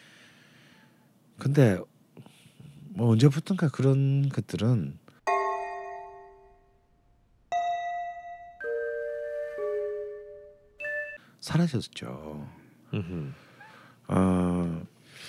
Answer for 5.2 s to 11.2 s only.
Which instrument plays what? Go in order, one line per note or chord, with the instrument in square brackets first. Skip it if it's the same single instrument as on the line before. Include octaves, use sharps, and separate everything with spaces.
[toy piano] G4 E5 F5 A5
[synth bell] F5
[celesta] A#4 G6 [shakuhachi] D5
[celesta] G#4
[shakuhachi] D5 [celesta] A6 E7